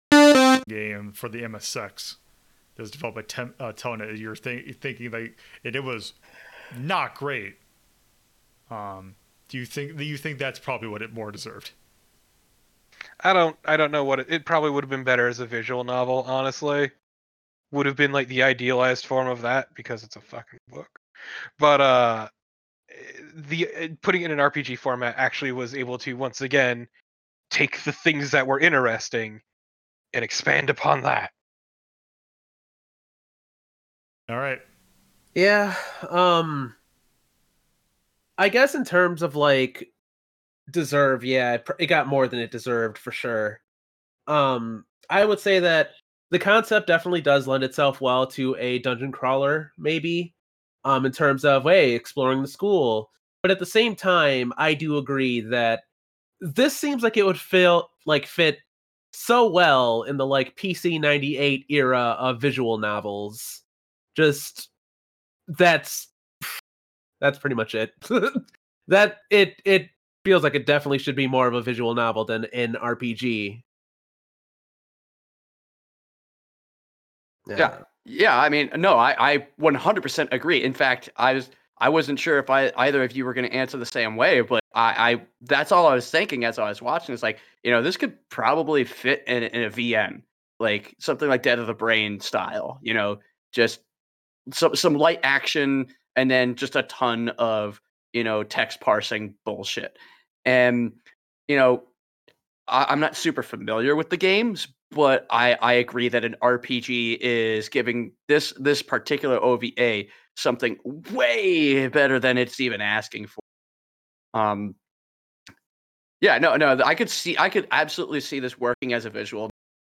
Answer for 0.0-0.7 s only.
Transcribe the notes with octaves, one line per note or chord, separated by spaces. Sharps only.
D4
C4